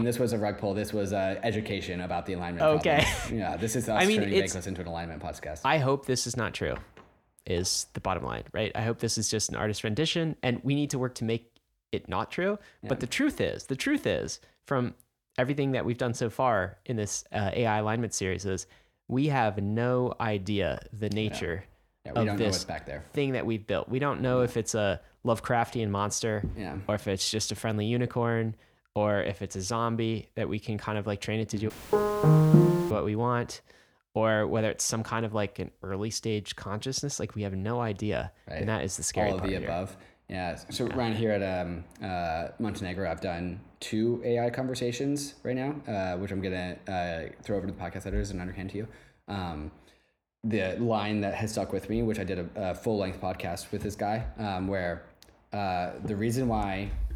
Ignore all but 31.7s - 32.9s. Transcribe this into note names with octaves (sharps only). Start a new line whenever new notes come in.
G#3
D#3
F3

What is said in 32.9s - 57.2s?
what we want or whether it's some kind of like an early stage consciousness like we have no idea Right. and that is the scary All of part the here. above. Yeah. So Ryan, here at um, uh, Montenegro, I've done two AI conversations right now, uh, which I'm gonna uh, throw over to the podcast editors and underhand to you. Um, the line that has stuck with me, which I did a, a full length podcast with this guy, um, where uh, the reason why